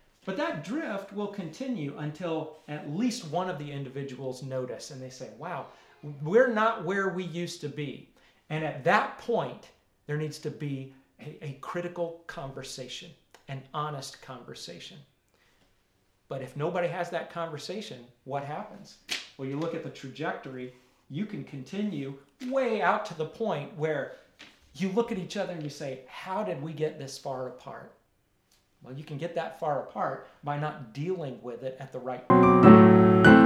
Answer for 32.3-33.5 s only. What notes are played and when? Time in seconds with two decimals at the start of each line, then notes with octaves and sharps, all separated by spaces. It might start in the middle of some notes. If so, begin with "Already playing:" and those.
Already playing: B2 F#3 C4 C6
32.43 D6
32.63 A2 F#3 A3 E6
33.24 E3 A3 C4 F#6